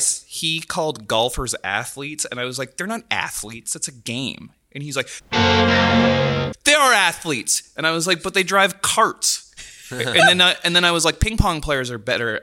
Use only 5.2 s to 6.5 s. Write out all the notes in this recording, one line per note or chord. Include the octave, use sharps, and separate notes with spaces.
F#2 A3 A#3 C5 F#5
C#2